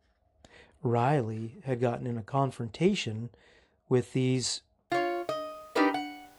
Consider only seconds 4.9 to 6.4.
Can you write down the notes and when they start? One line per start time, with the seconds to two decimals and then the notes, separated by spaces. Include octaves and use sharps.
4.91 F4 C#5
5.29 D#5
5.75 D4 D#4 G4 A#4 B4 D5
5.94 F#5